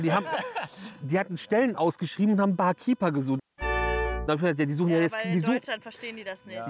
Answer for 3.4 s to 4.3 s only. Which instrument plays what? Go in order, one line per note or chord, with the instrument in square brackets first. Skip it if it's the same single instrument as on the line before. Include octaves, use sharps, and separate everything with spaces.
[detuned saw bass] A#1 [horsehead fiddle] F#4 D5 [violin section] A4 [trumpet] A5